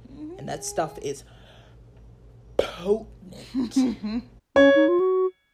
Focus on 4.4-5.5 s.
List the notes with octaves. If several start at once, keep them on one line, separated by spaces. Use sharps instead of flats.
C#4 C#5
D#4
F4
F#4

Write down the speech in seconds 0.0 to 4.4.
Mm-hmm. And that stuff is potent.